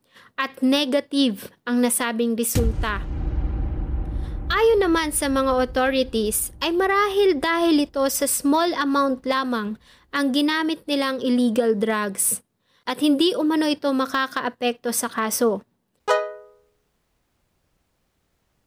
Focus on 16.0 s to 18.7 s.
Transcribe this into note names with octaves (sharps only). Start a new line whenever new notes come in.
G#4 B4 D#5